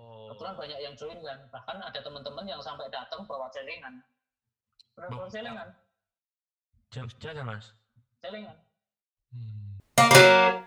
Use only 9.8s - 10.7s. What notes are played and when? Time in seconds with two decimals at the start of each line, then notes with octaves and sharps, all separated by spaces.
9.98 A#3
10.11 F#3 A#3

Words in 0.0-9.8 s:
Oh. Kebetulan banyak yang join kan, bahkan ada teman-teman yang sampai datang bawa celengan. Benar-benar Bawa- celengan, Jangan, jangan mas. celengan. Hmm.